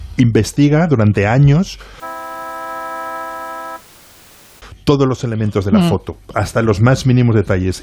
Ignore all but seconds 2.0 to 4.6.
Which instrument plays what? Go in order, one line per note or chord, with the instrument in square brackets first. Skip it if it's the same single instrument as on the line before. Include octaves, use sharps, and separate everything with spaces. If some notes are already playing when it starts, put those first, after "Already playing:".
[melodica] C4 E4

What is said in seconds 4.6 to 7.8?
todos los elementos de la Mm. foto, hasta los más mínimos detalles.